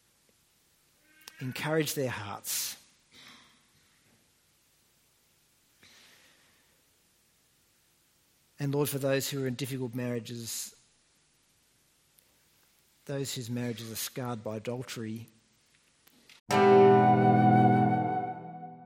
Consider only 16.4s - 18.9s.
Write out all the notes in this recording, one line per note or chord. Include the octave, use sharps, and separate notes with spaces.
G#2 B2 E3 G3 A3 C4 F#5